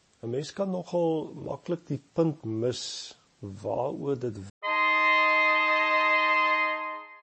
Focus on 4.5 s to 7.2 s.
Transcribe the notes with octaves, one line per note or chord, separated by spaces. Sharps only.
D#4 G#4 D#5 A5 C6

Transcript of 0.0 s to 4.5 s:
'n Mens kan nogal maklik die punt mis waaroor dit